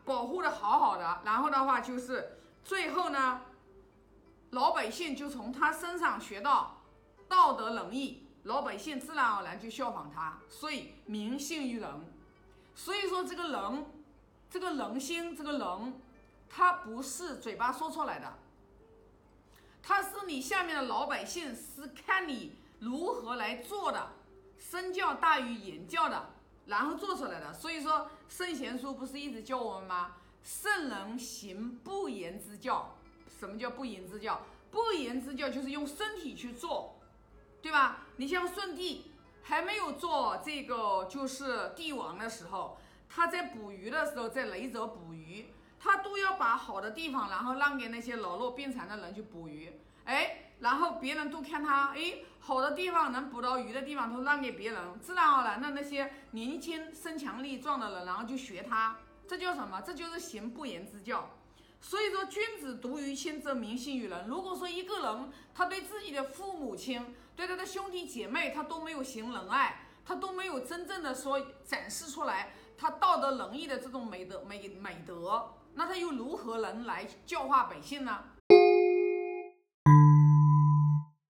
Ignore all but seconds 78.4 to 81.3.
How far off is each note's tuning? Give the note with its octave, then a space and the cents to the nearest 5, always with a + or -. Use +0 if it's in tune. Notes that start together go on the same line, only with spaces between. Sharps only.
F4 +40 G#4 -25
D3 +20 B5 +20